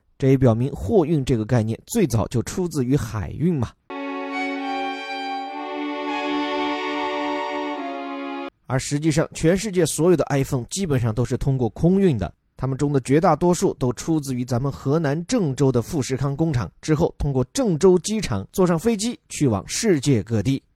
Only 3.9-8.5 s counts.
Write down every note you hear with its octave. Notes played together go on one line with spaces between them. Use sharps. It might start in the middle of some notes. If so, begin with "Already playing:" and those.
Already playing: C#4 F#4 A4
F#5
G5
D4 F#4 A4
G#5
A5
A#5
C#4 F4 G#4